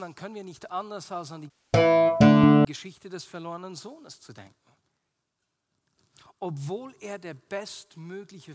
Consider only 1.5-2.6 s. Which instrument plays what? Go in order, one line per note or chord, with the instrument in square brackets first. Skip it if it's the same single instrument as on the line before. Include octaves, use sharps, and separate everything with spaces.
[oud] E3
[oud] D3 [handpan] A3
[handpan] D4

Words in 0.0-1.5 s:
dann können wir nicht anders als an die